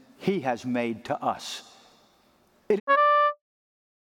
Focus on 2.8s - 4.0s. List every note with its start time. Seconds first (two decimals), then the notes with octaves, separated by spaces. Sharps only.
2.89 C#5
2.97 D5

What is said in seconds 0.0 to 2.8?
he has made to us. It